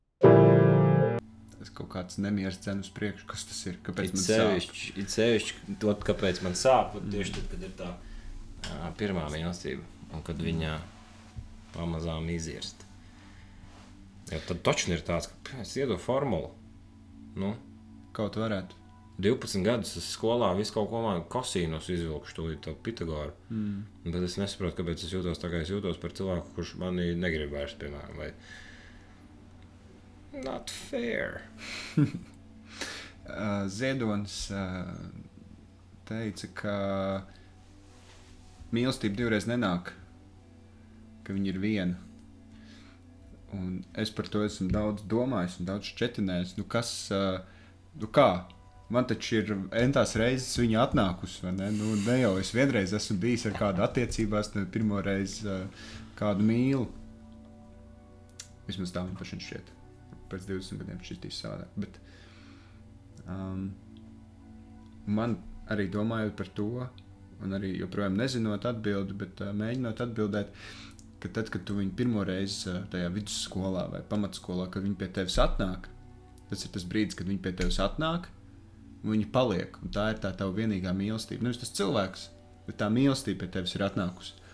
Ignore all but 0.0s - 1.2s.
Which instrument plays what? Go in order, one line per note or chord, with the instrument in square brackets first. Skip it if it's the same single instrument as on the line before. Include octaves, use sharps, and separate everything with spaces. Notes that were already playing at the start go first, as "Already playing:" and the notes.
[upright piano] A#2 G3 A#3 E4 [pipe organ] D3 F3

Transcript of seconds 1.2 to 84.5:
Tas kaut kāds nemieris cenu uz priekšu, kas tas ir. Kāpēc It man sāp? sevišķi, it sevišķi to, kāpēc man sāp, mm. tieši tad, kad ir tā ā, pirmā mīlestība, un kad viņa pamazām izirst. Jo tad taču ir tāds, ka es iedodu formulu. Nu, Kaut varētu. 12 gadus es skolā visu kaut ko māku, kosīnus izvilkšu to, Pitagoru. Mm. Bet es nesaprotu, kāpēc es jūtos tā, kā es jūtos par cilvēku, kurš mani negrib vairs, piemēram, vai not fair. Uh, Ziedonis uh, teica, ka mīlestība divreiz nenāk, ka viņa ir viena. Un es par to esmu daudz domājis un daudz četinājis. Nu, kas, uh, nu kā? Man taču ir entās reizes viņa atnākusi, ne? Nu, ne jau es vienreiz esmu bijis ar kādu attiecībās, tad pirmo reizi uh, kādu mīlu. Vismaz tā man pašai šķiet. Pēc 20 gadiem ir savādāk. Bet, um, man arī domājot par to, un arī joprojām nezinot atbildi, bet uh, mēģinot atbildēt, ka tad, kad tu viņu pirmo reizi uh, tajā vidusskolā vai pamatskolā, kad viņi pie tevis atnāk, tas ir tas brīdis, kad viņi pie tevis atnāk, un viņi paliek. Un tā ir tā tava vienīgā mīlestība. Nevis tas cilvēks, bet tā mīlestība pie tevis ir atnākusi.